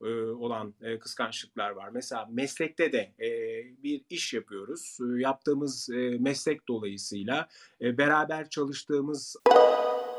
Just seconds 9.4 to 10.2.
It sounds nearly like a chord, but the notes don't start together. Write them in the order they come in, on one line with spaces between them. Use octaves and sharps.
B4 F#5 D#5